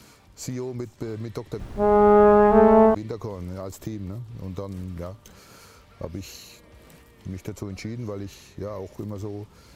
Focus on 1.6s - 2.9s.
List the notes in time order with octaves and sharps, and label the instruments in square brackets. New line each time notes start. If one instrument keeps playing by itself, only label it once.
[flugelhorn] G#3
A3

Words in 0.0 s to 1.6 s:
CEO, mit, mit Dr.